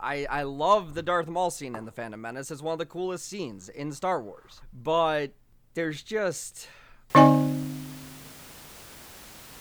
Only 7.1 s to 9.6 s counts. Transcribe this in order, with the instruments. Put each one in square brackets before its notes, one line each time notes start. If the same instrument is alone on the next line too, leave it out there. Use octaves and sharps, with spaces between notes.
[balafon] D3 C4 D#4 D5 D#5 G#5